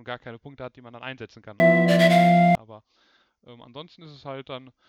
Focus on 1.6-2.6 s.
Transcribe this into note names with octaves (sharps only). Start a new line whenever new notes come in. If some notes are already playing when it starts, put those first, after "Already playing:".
Already playing: F3 B3 E4 E5
D5
E5
F5